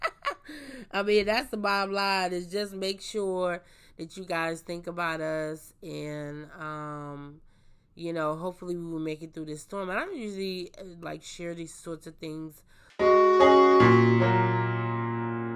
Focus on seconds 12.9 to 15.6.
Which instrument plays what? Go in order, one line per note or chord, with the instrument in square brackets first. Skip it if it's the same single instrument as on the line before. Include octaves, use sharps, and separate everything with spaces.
[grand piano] G#3 [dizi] F#4
[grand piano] C#4 G#4 D#5
A#2
F#3 A#3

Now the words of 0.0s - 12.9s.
I mean, that's the bottom line is just make sure that you guys think about us and um you know, hopefully we will make it through this storm. I don't usually uh, like share these sorts of things